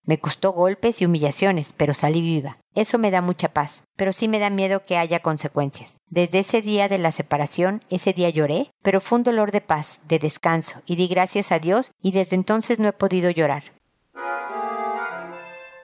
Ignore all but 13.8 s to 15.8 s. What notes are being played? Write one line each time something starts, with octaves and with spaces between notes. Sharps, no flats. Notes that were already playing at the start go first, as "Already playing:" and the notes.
B3 C#4 F4 G#4 A#4 B4
A3 A#3 G4 G#4
A#4 B4 F5 F#5 A#5
C#3 F3 E4
C5 A5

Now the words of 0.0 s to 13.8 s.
Me costó golpes y humillaciones, pero salí viva. Eso me da mucha paz, pero sí me da miedo que haya consecuencias. Desde ese día de la separación, ese día lloré, pero fue un dolor de paz, de descanso, y di gracias a Dios, y desde entonces no he podido llorar.